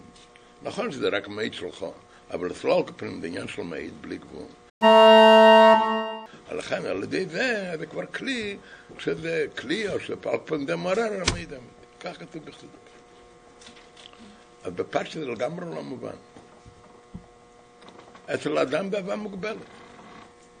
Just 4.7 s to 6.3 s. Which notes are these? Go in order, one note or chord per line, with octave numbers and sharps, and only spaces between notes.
A3 A#5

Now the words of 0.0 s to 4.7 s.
נכון שזה רק מעיד שלך, אבל אצלו על כפנים זה עניין של מעיד בלי גבול.